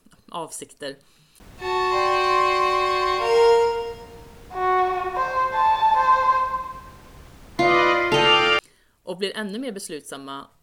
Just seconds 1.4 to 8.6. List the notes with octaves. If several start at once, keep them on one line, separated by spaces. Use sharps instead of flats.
F#4 A5
D5 G5 C6
A#4 F5
F#4
C5
A5
C5
F4 B4 D5 D#5 C7
A4 D5 D#5 F5 G5 F7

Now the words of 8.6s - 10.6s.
och blir ännu mer beslutsamma